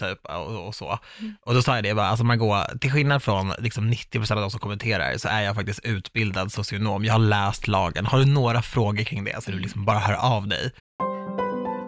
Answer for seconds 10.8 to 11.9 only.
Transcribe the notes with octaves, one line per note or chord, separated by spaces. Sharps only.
G3 C5 C6
G3
B4 B5
B3
A5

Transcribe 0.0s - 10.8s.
typ och, och så. Mm. Och då sa jag det, jag bara, alltså Margot, till skillnad från liksom 90% av de som kommenterar så är jag faktiskt utbildad socionom. Jag har läst lagen. Har du några frågor kring det så du liksom bara hör av dig.